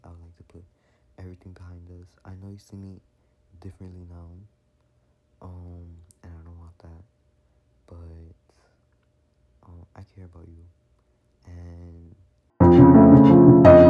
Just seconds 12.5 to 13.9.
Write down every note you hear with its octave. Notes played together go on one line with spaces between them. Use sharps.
F2
C#3
A3
C#3
F3
C#3
F2 D#5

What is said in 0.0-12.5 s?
I would like to put everything behind us. I know you see me differently now. Um, and I don't want that. But um, I care about you. And